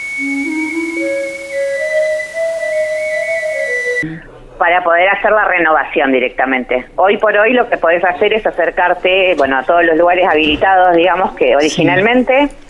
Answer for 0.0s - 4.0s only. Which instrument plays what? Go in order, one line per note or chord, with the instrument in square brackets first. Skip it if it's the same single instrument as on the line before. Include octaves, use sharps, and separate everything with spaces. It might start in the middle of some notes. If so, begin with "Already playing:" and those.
Already playing: [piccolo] C#7
[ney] C#4
E4
D#4
E4
C#5
[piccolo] C#7
[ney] C#5 [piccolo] B6
[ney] D#5
E5
[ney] D#5 [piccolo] B6
[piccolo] C#7
[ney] D#5 [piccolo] B6
[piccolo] C#7
[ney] E5 [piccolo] B6
[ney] E5 [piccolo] C#7
[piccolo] B6
[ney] D#5
[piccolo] C#7
[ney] C#5
[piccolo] B6
[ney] B4
B4